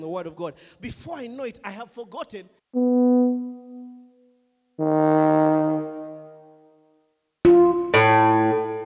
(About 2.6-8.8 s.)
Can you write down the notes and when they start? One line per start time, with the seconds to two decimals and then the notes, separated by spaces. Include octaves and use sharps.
2.76 B3
4.80 D#3
7.45 F4
7.94 A2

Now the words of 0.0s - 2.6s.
the word of God, before I know it, I have forgotten